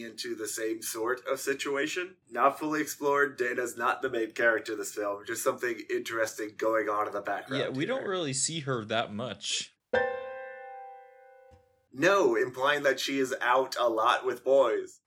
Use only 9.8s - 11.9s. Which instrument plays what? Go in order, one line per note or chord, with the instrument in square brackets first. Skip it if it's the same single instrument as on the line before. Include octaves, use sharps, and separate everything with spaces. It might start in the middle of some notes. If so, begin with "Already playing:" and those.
[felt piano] B4 C5 G5 G6 A6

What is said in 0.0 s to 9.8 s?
into the same sort of situation. Not fully explored. Dana's not the main character of this film. Just something interesting going on in the background. Yeah, we don't really see her that much.